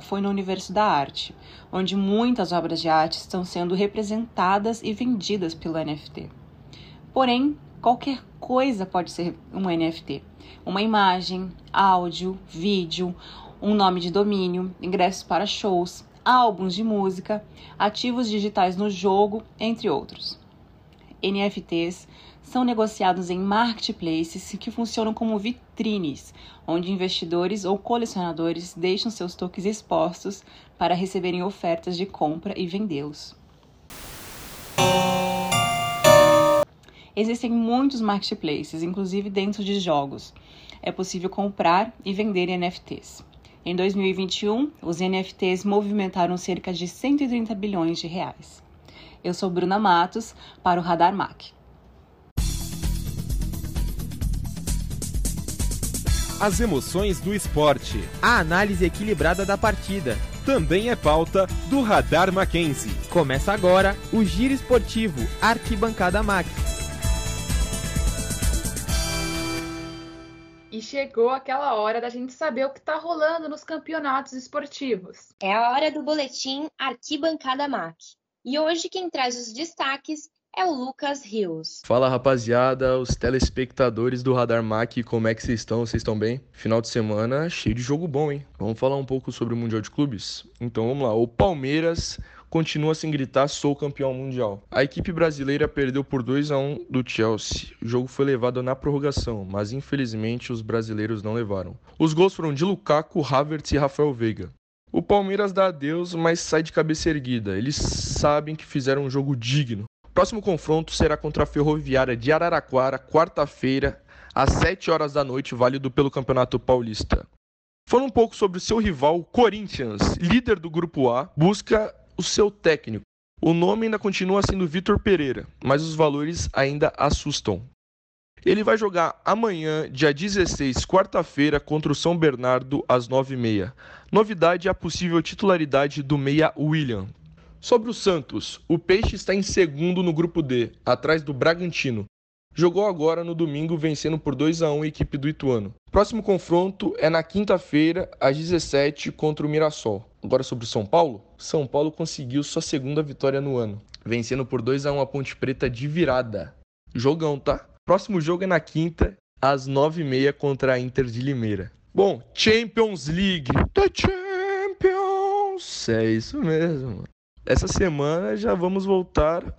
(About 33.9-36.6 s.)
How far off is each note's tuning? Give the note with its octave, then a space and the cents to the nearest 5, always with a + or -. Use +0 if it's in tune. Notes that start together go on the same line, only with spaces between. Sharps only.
F#3 -15 C4 +0
F5 +0 D6 +0
D#4 +0 F#4 -40 D5 +0